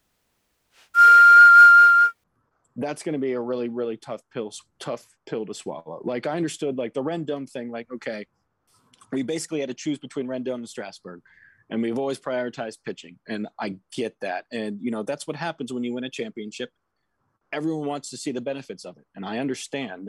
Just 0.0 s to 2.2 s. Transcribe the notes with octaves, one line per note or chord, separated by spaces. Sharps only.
F6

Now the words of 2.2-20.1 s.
That's going to be a really, really tough pill, tough pill to swallow. Like I understood, like the Rendon thing. Like okay, we basically had to choose between Rendon and Strasburg, and we've always prioritized pitching, and I get that. And you know that's what happens when you win a championship everyone wants to see the benefits of it, and I understand.